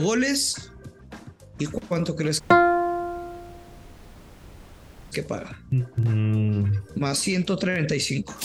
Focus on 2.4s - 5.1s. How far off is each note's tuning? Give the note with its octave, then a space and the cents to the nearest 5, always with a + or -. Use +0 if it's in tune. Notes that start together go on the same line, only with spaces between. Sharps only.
F4 -5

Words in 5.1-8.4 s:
que paga? Mm. Más 135.